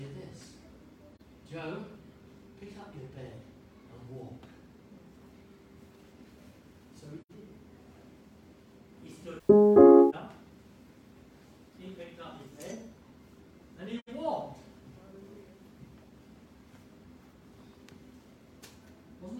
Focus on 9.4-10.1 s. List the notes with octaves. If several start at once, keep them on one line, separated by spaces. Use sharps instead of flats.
G#3
C#4 F4 G#4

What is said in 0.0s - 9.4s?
you this. Joe, pick up your bed and walk. So he stood